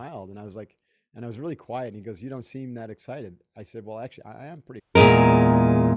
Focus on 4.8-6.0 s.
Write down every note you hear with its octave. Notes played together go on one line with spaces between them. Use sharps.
E2 A#2 F3 G#3 A#4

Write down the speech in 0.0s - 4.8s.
smiled, and I was like, and I was really quiet. And he goes, "You don't seem that excited." I said, "Well, actually, I am pretty